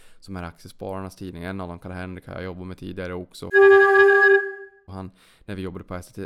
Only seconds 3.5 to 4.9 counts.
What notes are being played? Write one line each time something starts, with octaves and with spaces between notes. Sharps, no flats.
G4 G#6